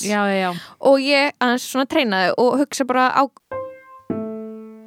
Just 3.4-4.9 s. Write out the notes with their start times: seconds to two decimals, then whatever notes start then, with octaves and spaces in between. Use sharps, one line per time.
3.51 C5
4.10 A3